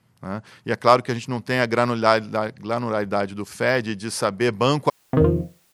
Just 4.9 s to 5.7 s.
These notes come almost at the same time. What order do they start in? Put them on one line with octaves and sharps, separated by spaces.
C3 D#3 E2 F3